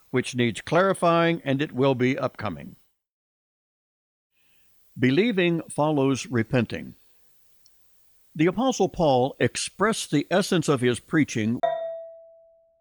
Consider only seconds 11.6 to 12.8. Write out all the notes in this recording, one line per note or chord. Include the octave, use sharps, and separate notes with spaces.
E5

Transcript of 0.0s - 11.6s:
which needs clarifying, and it will be upcoming. Believing follows repenting. The Apostle Paul expressed the essence of his preaching